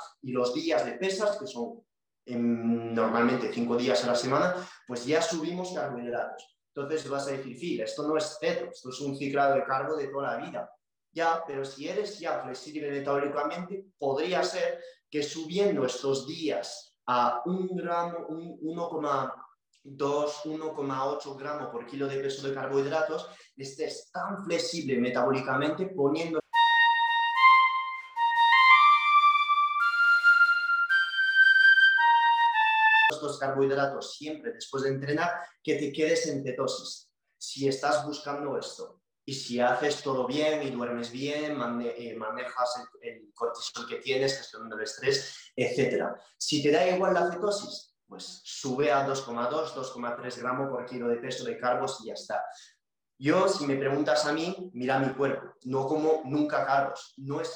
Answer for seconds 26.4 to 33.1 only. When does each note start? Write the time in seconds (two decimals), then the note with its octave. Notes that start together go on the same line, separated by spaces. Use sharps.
26.54 A#5
27.07 A#5
27.35 C6
28.16 A#5
28.35 A#5
28.52 C6
28.71 D6
29.80 F6
30.89 G6
31.98 A#5
32.53 A5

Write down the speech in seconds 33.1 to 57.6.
estos carbohidratos siempre después de entrenar que te quedes en cetosis. Si estás buscando esto, y si haces todo bien y duermes bien, eh, manejas el, cortisol que tienes, gestionando el estrés, etc. Si te da igual la cetosis, pues sube a 2,2, 2,3 gramos por kilo de peso de carbos y ya está. Yo, si me preguntas a mí, mira mi cuerpo, no como nunca carbos, no es